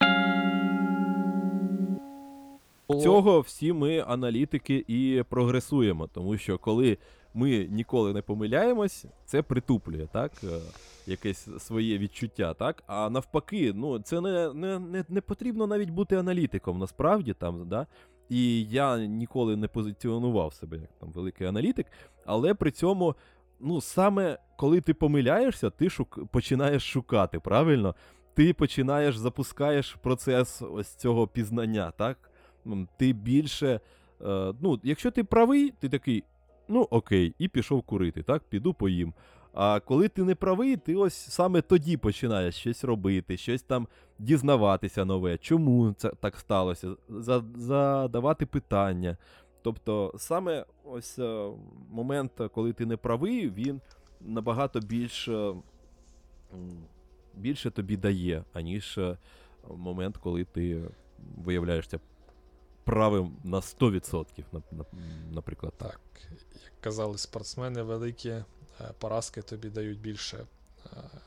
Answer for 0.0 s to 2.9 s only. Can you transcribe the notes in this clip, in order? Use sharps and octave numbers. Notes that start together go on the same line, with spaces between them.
F#3 G3 C#4 F5